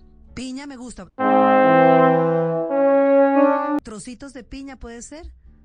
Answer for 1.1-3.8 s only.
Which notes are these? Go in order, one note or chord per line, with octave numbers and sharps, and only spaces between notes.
G#2 C4
E3
C#4 C#5
D4